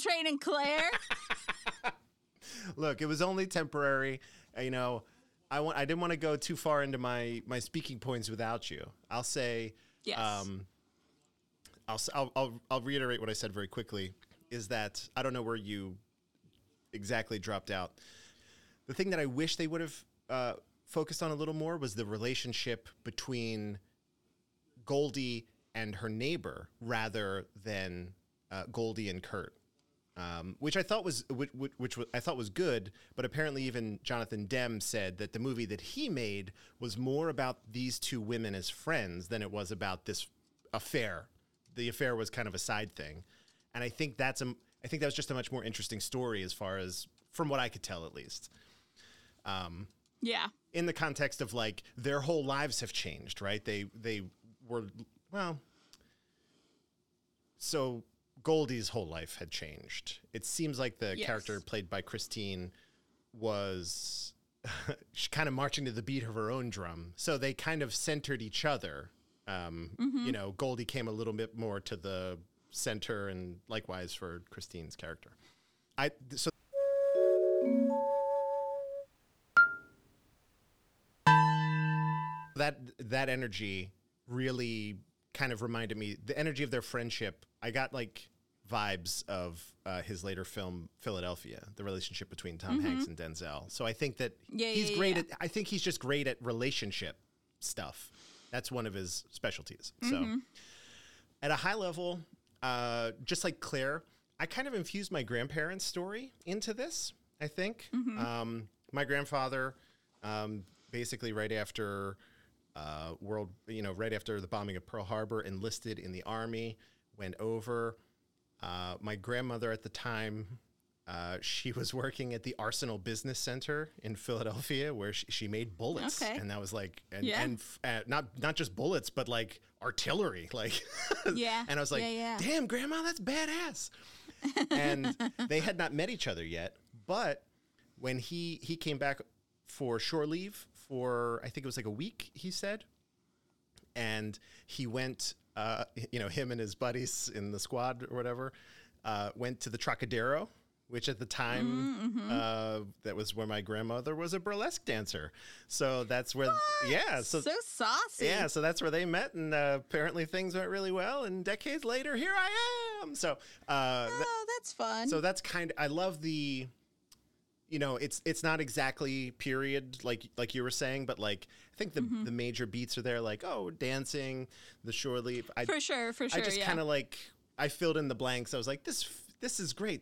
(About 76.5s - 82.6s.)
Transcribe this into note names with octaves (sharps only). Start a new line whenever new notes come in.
C#5
F#4 A4 D#5
C#5
A#3 C4
A5
F6
D#3 A5 B5 G6 A6 E7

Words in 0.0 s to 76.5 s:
Train, and Claire. Look, it was only temporary. You know, I want I didn't want to go too far into my my speaking points without you. I'll say Yes. um I'll, I'll I'll I'll reiterate what I said very quickly is that I don't know where you exactly dropped out. The thing that I wish they would have uh, focused on a little more was the relationship between Goldie and her neighbor rather than uh, Goldie and Kurt, um, which I thought was which, which, which I thought was good. But apparently, even Jonathan Demme said that the movie that he made was more about these two women as friends than it was about this affair. The affair was kind of a side thing, and I think that's a I think that was just a much more interesting story as far as from what I could tell at least yeah, in the context of like their whole lives have changed, right? They they were well. So Goldie's whole life had changed. It seems like the Yes. character played by Christine was kind of marching to the beat of her own drum. So they kind of centered each other. Um, You know, Goldie came a little bit more to the center, and likewise for Christine's character. I so